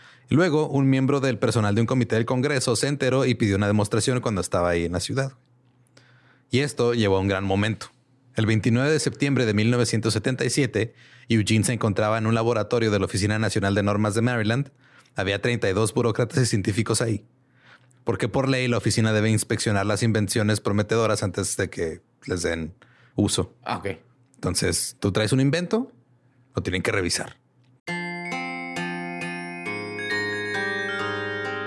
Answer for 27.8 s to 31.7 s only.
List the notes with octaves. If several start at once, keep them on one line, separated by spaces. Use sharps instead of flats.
F3 C7
C#7
C4 C7
F3 D#7
F3 D#7
G#2 C#7
G#6
G#2 A#6
G#6
G#6
G3 G6
G6
F6
G#2 D#6
C4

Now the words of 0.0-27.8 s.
Y luego, un miembro del personal de un comité del Congreso se enteró y pidió una demostración cuando estaba ahí en la ciudad. Y esto llevó a un gran momento. El 29 de septiembre de 1977, Eugene se encontraba en un laboratorio de la Oficina Nacional de Normas de Maryland. Había 32 burócratas y científicos ahí. Porque por ley la oficina debe inspeccionar las invenciones prometedoras antes de que les den uso. Ah, ok. Entonces, tú traes un invento, lo tienen que revisar.